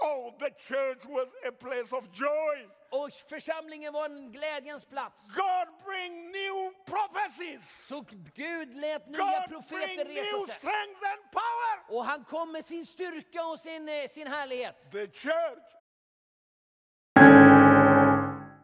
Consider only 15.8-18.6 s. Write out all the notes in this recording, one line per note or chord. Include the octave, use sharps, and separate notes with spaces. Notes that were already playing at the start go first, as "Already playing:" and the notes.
G#1 D3 C#4 G5 G#6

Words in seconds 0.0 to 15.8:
Oh, the church was a place of joy. Och församlingen var en glädjens plats. God bring new prophecies. Så Gud lät nya God bring profeter new resa sig. strength and power. Och han kom med sin styrka och sin, eh, sin härlighet. The church